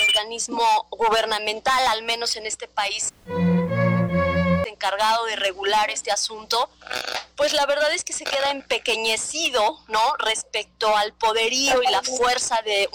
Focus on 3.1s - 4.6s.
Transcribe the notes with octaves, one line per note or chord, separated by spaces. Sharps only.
F#2 F3 B4
A#2 F3 C#5
F2 F3 C#5